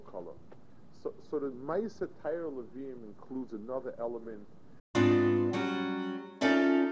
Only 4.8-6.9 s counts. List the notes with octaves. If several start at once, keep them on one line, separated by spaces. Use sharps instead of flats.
G#2 B3 C4 D4 F4
F#3 G3 C#4
C#4 D#4 F4 A4 D5 E5